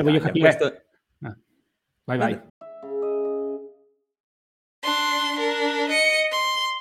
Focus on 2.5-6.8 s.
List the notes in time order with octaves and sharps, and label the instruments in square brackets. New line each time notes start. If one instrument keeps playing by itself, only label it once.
[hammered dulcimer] E5
C#3
D#5
D#5
[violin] D4 C6
D4 A#4
D#5 C#7
C6